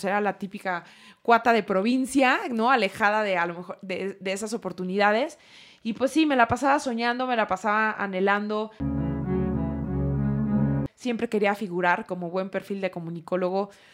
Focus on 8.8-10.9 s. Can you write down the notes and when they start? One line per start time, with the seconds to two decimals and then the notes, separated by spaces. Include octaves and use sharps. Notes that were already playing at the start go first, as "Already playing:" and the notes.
Already playing: D2 C#3
8.97 E3
9.26 D2 C#3 F#3
9.57 E3
9.87 C#2 C#3 F#3
10.17 G#3
10.47 D2 C#3 G#3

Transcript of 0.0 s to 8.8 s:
era la típica cuata de provincia, ¿no? Alejada de a lo mejor de, de esas oportunidades. Y pues sí, me la pasaba soñando, me la pasaba anhelando,